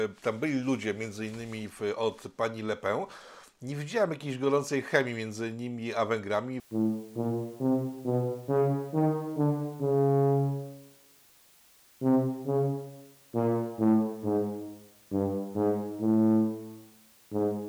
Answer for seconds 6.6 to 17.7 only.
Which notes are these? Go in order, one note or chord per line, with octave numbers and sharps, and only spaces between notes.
A2
A#2
C3
B2
C#3
D#3
D3
C#3
C3
C#3
A#2
A2
G#2
G2
G#2
A2
G#2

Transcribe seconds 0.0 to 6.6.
tam byli ludzie, między innymi od pani Le Pen, nie widziałem jakiejś gorącej chemii między nimi a Węgrami.